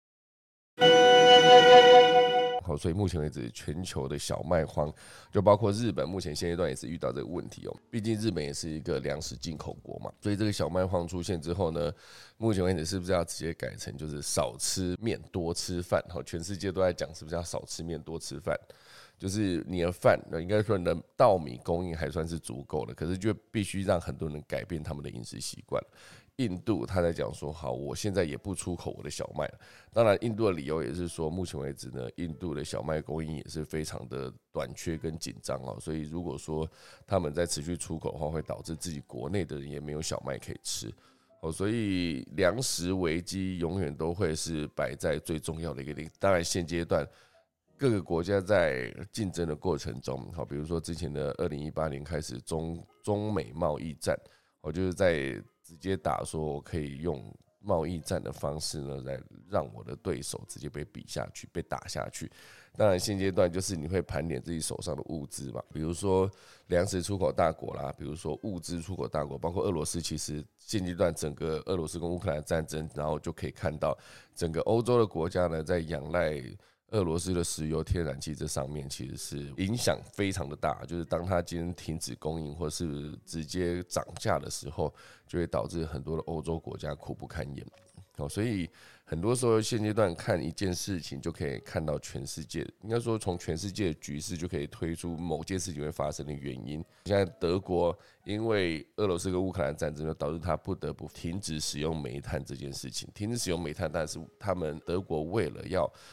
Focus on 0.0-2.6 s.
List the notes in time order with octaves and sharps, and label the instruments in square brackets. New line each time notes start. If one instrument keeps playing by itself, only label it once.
[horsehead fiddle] B4 F#5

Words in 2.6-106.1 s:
好，所以目前为止，全球的小麦荒，就包括日本，目前现阶段也是遇到这个问题哦。毕竟日本也是一个粮食进口国嘛，所以这个小麦荒出现之后呢，目前为止是不是要直接改成就是少吃面多吃饭？好，全世界都在讲是不是要少吃面多吃饭？就是你的饭，那应该说你的稻米供应还算是足够的，可是就必须让很多人改变他们的饮食习惯。印度他在讲说，好，我现在也不出口我的小麦了。当然，印度的理由也是说，目前为止呢，印度的小麦供应也是非常的短缺跟紧张哦。所以如果说他们在持续出口的话，会导致自己国内的人也没有小麦可以吃哦。所以粮食危机永远都会是摆在最重要的一个点。当然，现阶段。各个国家在竞争的过程中，好，比如说之前的二零一八年开始中中美贸易战，我就是在直接打说，我可以用贸易战的方式呢，来让我的对手直接被比下去，被打下去。当然，现阶段就是你会盘点自己手上的物资嘛，比如说粮食出口大国啦，比如说物资出口大国，包括俄罗斯，其实现阶段整个俄罗斯跟乌克兰战争，然后就可以看到整个欧洲的国家呢，在仰赖。俄罗斯的石油、天然气这上面其实是影响非常的大，就是当它今天停止供应或是直接涨价的时候，就会导致很多的欧洲国家苦不堪言。哦，所以很多时候现阶段看一件事情，就可以看到全世界，应该说从全世界的局势就可以推出某件事情会发生的原因。现在德国因为俄罗斯跟乌克兰战争，就导致他不得不停止使用煤炭这件事情，停止使用煤炭，但是他们德国为了要